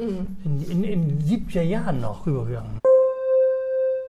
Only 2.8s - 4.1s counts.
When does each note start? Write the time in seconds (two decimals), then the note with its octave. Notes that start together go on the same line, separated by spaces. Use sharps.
2.85 C5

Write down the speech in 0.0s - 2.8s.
In, in, in den 70er Jahren noch rübergegangen.